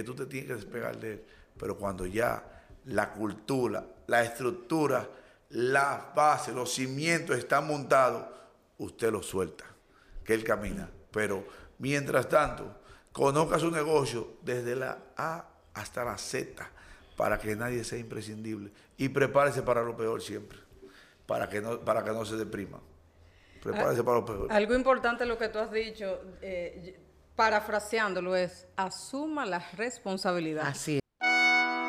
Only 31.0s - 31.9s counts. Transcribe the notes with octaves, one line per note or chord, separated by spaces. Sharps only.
B3 E4 G4 F#5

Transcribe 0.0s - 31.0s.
tú te tienes que despegar de él. Pero cuando ya la cultura, la estructura, la base, los cimientos están montados, usted lo suelta, que él camina. Pero mientras tanto, conozca su negocio desde la A hasta la Z para que nadie sea imprescindible y prepárese para lo peor siempre, para que no, para que no se deprima. Prepárese para lo peor. Algo importante lo que tú has dicho, eh, parafraseándolo, es asuma la responsabilidad. Así